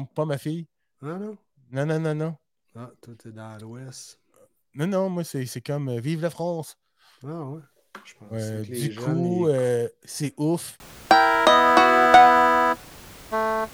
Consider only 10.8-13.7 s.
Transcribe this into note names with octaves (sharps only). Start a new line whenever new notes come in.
E4 A#4 G5
B3 E4 D#5
F#4
F#5
A3